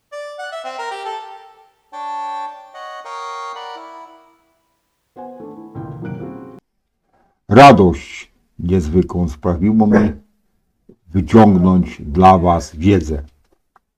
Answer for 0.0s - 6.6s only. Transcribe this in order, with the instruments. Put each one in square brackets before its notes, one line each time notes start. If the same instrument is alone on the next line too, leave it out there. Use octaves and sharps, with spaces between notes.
[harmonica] D5
F#5
E5
C4
A#4
G4
A4
[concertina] D4 C#5 G5 A5
C#5 D#5 F#5
A#4 C#5 F5 G5 C#6 D#6
A#4 D5 F#5 B5
E4
[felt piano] B3 C5 F#5 G#5
A3 D4
E4
G#1 C#2 A#2 E3 G5
B1 F#2 C3 A#3 F#6 D7
G3 C4 C#4 F4 F#4 G#4